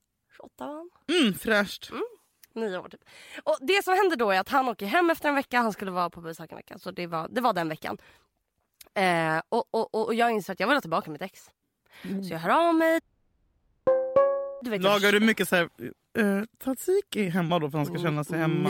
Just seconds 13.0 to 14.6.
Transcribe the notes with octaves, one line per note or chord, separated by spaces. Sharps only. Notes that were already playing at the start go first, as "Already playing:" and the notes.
C5
C#5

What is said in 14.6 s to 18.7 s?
Du vet, jag- Lagar du mycket så här, uh, tzatziki hemma då för att han ska känna sig hemma?